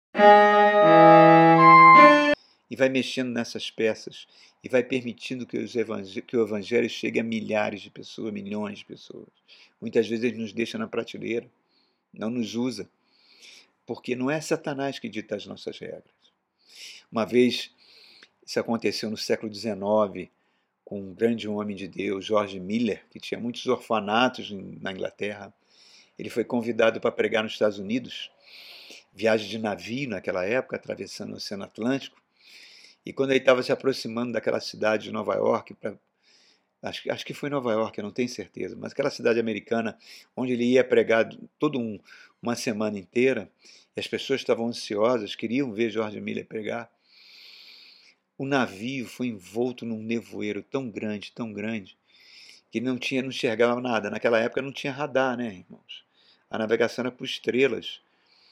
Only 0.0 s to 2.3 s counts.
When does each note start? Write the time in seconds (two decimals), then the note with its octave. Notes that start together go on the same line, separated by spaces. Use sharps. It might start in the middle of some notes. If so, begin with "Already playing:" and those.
0.16 G#3
0.53 D#5
0.83 E3
1.58 C6
1.95 D4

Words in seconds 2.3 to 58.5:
E vai mexendo nessas peças e vai permitindo que, que, o Evangelho chegue a milhares de pessoas, milhões de pessoas. Muitas vezes ele nos deixa na prateleira, não nos usa, porque não é Satanás que dita as nossas regras. Uma vez, isso aconteceu no século XIX, com um grande homem de Deus, George Miller, que tinha muitos orfanatos na Inglaterra. Ele foi convidado para pregar nos Estados Unidos, viagem de navio naquela época, atravessando o Oceano Atlântico. E quando ele estava se aproximando daquela cidade de Nova York, pra, acho, acho que foi Nova York, eu não tenho certeza, mas aquela cidade americana onde ele ia pregar toda um, uma semana inteira, e as pessoas estavam ansiosas, queriam ver George Miller pregar. O navio foi envolto num nevoeiro tão grande, tão grande, que não tinha, não enxergava nada. Naquela época não tinha radar, né, irmãos? A navegação era por estrelas.